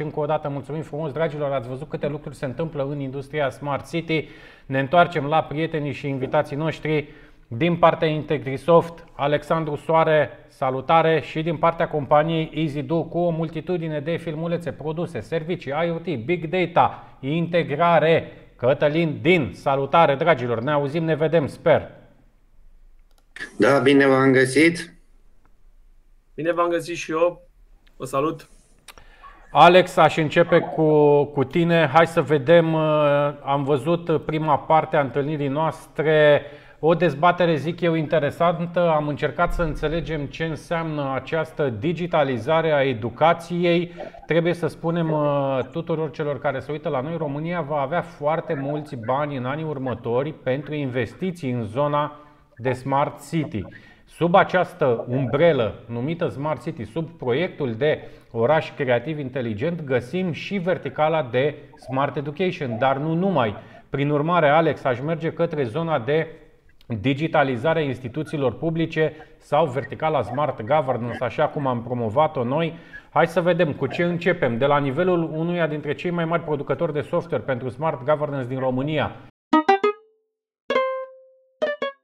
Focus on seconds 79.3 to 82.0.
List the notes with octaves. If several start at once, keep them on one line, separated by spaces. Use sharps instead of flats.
D#4
G4
G#4
C#5
C5
D#5
D5
C#5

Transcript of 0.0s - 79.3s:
Încă o dată mulțumim frumos, dragilor, ați văzut câte lucruri se întâmplă în industria Smart City. Ne întoarcem la prietenii și invitații noștri. Din partea Integrisoft, Alexandru Soare, salutare și din partea companiei EasyDo cu o multitudine de filmulețe, produse, servicii, IoT, Big Data, integrare. Cătălin Din, salutare dragilor, ne auzim, ne vedem, sper. Da, bine v-am găsit. Bine v-am găsit și eu. Vă salut. Alex, aș începe cu, cu tine. Hai să vedem, uh, am văzut prima parte a întâlnirii noastre, o dezbatere, zic eu, interesantă. Am încercat să înțelegem ce înseamnă această digitalizare a educației. Trebuie să spunem uh, tuturor celor care se uită la noi, România va avea foarte mulți bani în anii următori pentru investiții în zona de Smart City. Sub această umbrelă numită Smart City, sub proiectul de oraș creativ inteligent, găsim și verticala de Smart Education, dar nu numai. Prin urmare, Alex, aș merge către zona de digitalizare a instituțiilor publice sau verticala Smart Governance, așa cum am promovat-o noi. Hai să vedem cu ce începem. De la nivelul unuia dintre cei mai mari producători de software pentru Smart Governance din România,